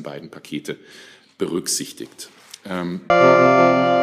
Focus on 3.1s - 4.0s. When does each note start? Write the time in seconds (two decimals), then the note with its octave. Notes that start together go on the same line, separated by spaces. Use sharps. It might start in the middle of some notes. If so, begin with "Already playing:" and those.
Already playing: F3 D5 F5
3.20 C3
3.39 C3
3.58 F3
3.76 F3